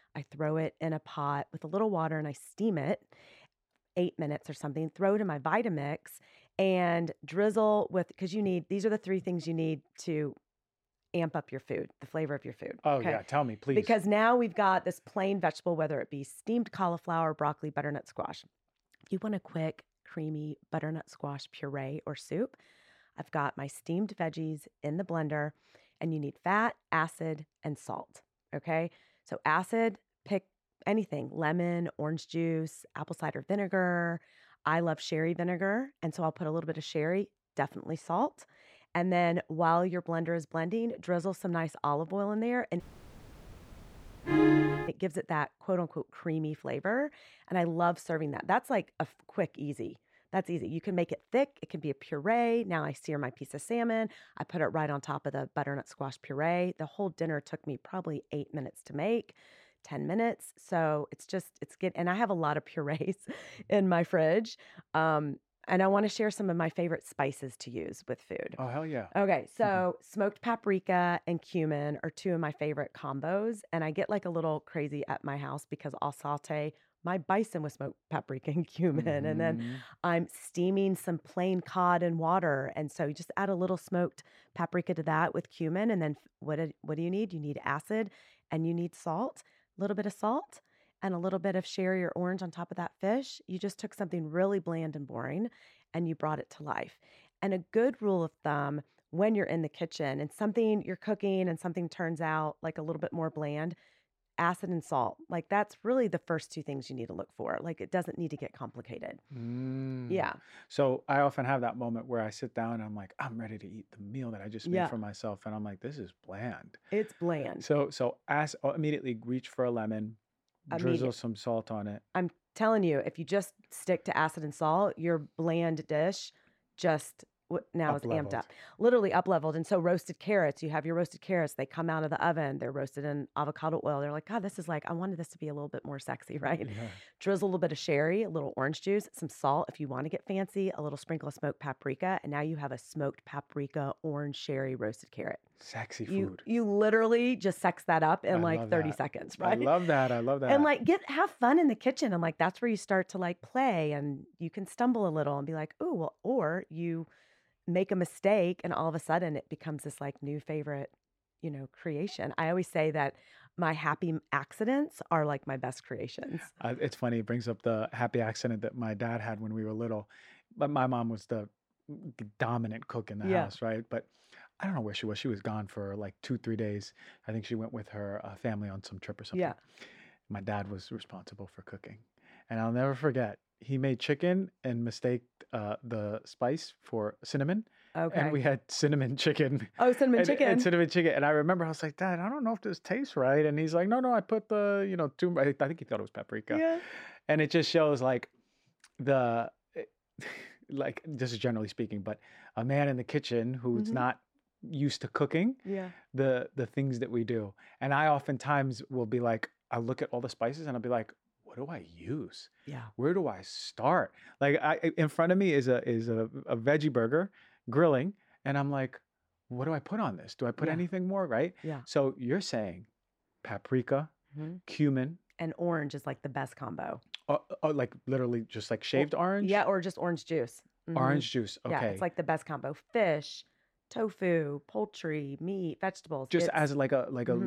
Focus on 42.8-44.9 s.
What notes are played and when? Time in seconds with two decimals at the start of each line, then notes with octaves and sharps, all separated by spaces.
44.27 D3 D#4 F4 G#4